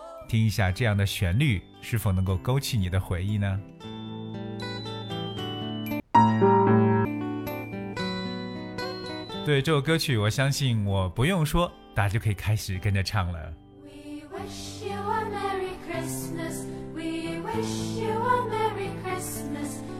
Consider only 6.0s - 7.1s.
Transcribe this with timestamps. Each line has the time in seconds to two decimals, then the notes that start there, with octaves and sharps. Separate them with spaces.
6.15 A2 A#5
6.41 G3
6.67 A2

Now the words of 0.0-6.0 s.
听一下这样的旋律，是否能够勾起你的回忆呢？